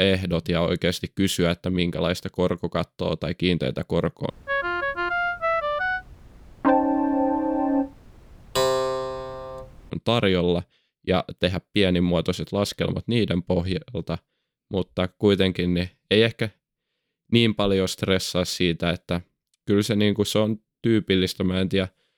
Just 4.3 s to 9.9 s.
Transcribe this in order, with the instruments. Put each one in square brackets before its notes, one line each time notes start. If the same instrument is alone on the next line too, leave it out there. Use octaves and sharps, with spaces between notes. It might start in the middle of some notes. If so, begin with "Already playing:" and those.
[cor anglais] C#5
F4
C#5
F4
F5
E5
D5
F#5
[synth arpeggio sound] C#4 D#4 C5 C#5 G5 A5
[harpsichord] C3 B5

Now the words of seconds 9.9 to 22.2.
on tarjolla. Ja tehdä pienimuotoiset laskelmat niiden pohjalta, mutta kuitenkin niin ei ehkä niin paljon stressaa siitä, että kyllä se, niin kuin, se on tyypillistä, mä en tiedä,